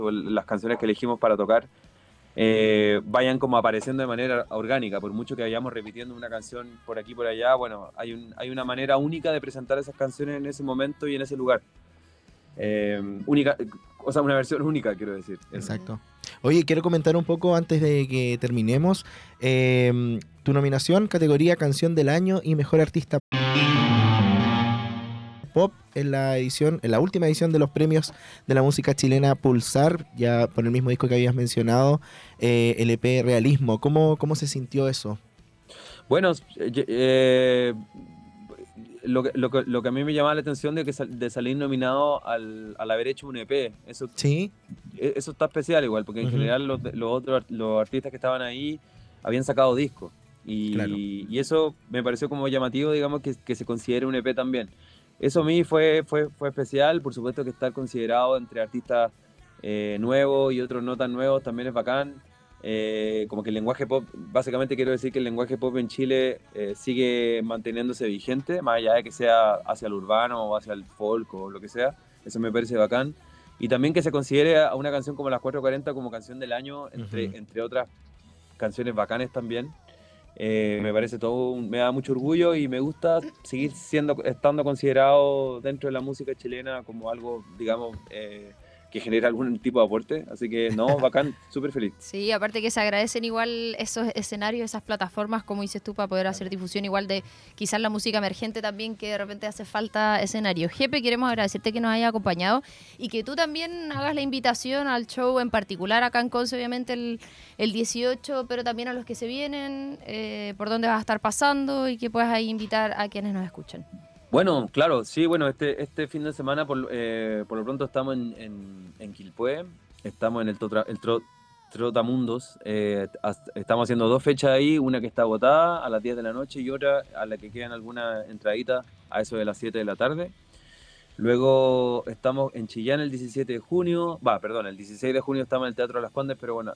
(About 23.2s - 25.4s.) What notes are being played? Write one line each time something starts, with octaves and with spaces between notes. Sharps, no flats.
C3
D3
A#2
A#2
A2
G2
A#2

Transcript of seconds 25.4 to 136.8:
Pop en la edición, en la última edición de los premios de la música chilena Pulsar, ya por el mismo disco que habías mencionado, eh, el EP Realismo. ¿Cómo, ¿Cómo se sintió eso? Bueno, eh, eh, lo, que, lo, que, lo que a mí me llamaba la atención de, que sal- de salir nominado al, al haber hecho un EP, eso, Sí, e- eso está especial igual, porque en general los, los otros los artistas que estaban ahí habían sacado discos. Y, Claro. y eso me pareció como llamativo, digamos, que, que se considere un EP también. Eso a mí fue, fue, fue especial, por supuesto que estar considerado entre artistas eh, nuevos y otros no tan nuevos también es bacán. Eh, como que el lenguaje pop, básicamente quiero decir que el lenguaje pop en Chile eh, sigue manteniéndose vigente, más allá de que sea hacia el urbano o hacia el folk o lo que sea, eso me parece bacán. Y también que se considere a una canción como Las 440 como canción del año, entre, Ujú. entre otras canciones bacanes también. Eh, me parece todo, un- me da mucho orgullo y me gusta seguir siendo, estando considerado dentro de la música chilena como algo, digamos, eh, que genera algún tipo de aporte. Así que no, bacán, súper feliz. Sí, aparte que se agradecen igual esos escenarios, esas plataformas, como dices tú, para poder hacer difusión igual de quizás la música emergente también, que de repente hace falta escenario. Jepe, queremos agradecerte que nos haya acompañado y que tú también hagas la invitación al show en particular acá en Conce, obviamente el, el 18, pero también a los que se vienen, eh, por dónde vas a estar pasando y que puedas ahí invitar a quienes nos escuchan. Bueno, claro, sí, bueno, este, este fin de semana por, eh, por lo pronto estamos en, en, en Quilpué, estamos en el, Totra- el Tro- Trotamundos, eh, estamos haciendo dos fechas ahí, una que está agotada a las 10 de la noche y otra a la que quedan algunas entraditas a eso de las 7 de la tarde. Luego estamos en Chillán el 17 de junio, va, perdón, el 16 de junio estamos en el Teatro de las Condes, pero bueno,